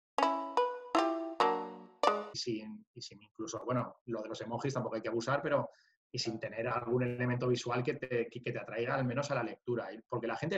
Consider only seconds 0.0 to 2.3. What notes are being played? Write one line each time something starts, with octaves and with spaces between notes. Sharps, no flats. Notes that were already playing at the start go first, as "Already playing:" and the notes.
C#4 E4
B4
E4 F4 G4
F#3 A#3 D4
G#3 D5